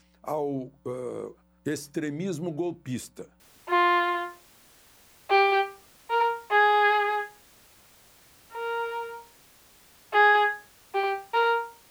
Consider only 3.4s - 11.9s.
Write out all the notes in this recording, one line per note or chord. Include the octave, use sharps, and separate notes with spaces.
F4
G4
A#4
G#4
A#4
G#4
G4
A#4